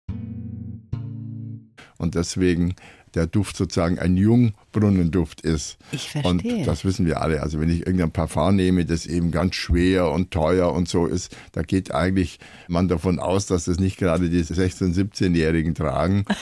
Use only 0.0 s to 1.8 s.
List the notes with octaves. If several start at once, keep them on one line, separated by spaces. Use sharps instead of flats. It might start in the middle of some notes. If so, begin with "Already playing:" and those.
F#2 A#2 A3 B3
A2 C#3